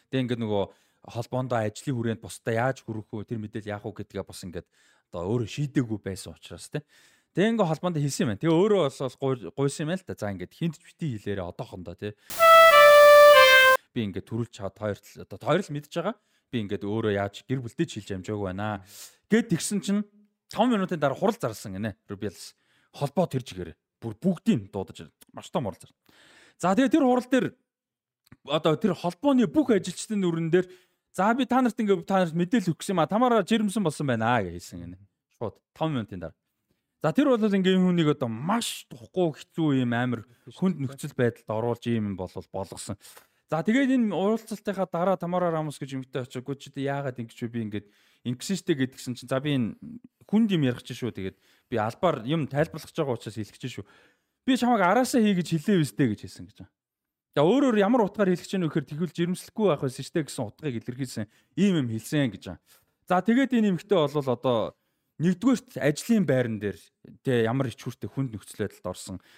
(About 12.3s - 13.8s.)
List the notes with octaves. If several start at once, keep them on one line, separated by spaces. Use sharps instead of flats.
E5
D5
C5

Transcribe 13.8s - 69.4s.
Би ингээд төрүүлж чаад хоёр одоо хоёр л мэдж байгаа. Би ингээд өөрөө яаж гэр бүлтэй ч хэлж амжаагүй байна. Гэт тэгсэн чинь 5 минутын дараа хурал зарлсан гинэ. Rubials холбоо тэр чигээрээ бүр бүгдийг дуудаж маш том хурал зар. За тэгээ тэр хурал дээр одоо тэр холбооны бүх ажилчдын нүрэн дээр За би та нарт ингээ та нарт мэдээлэл өгөх юм а. Тамаараа жирэмсэн болсон байна хэлсэн гэнэ. Шууд 5 минутын дараа. За тэр бол ингээм хүнийг одоо маш тухгүй хэцүү юм амар хүнд нөхцөл байдалд оруулж ийм юм бол болгосон. За тэгээд энэ уулзалтынхаа дараа Тамара Рамос гэж юмтай очиагүй чи яагаад ингэж би ингээд ингэсэн штэ гэдгсэн чинь за би энэ хүнд юм ярих чинь шүү тэгээд би албаар юм тайлбарлах гэж байгаа учраас хэлэх чинь шүү. Би чамайг араасаа хий гэж хэлээ үстэй гэж хэлсэн гэж. За өөрөөр ямар утгаар хэлэх чинь вэхээр тэгвэл жирэмслэхгүй байх байсан штэ гэсэн утгыг илэрхийлсэн ийм юм хэлсэн гэж. За тэгээд энэ эмэгтэй бол одоо нэгдүгээрт ажлын байран дээр тэ ямар их хүртэй хүнд нөхцөл байдалд орсон.